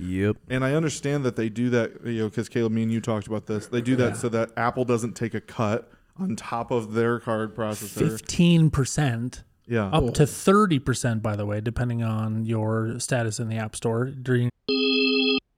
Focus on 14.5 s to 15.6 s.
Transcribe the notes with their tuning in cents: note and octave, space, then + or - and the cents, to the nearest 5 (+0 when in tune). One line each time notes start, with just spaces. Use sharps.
C4 +0 G#4 +0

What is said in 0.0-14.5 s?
Yep. And I understand that they do that, you know, because Caleb, me and you talked about this. They do that so that Apple doesn't take a cut on top of their card processor. Fifteen percent Yeah. up to 30% by the way depending on your status in the app store during